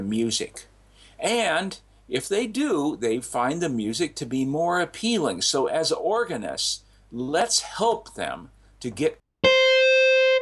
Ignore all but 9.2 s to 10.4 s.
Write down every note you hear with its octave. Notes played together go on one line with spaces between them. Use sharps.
C5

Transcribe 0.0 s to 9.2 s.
the music. And if they do, they find the music to be more appealing. So, as organists, let's help them to get